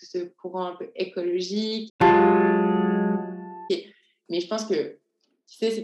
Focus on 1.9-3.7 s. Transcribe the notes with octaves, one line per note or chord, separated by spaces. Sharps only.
F#3 G#3 F4 G4 A5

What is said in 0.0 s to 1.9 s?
ce courant un peu écologique.